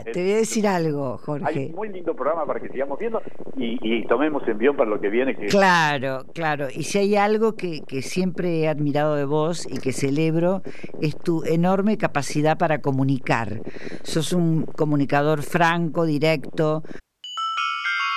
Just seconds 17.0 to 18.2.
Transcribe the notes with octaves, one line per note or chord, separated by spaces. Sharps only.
F#7
E6
D6 E6 F6 C#7 D#7 F7
F6 G6 C7 C#7
C#6 F7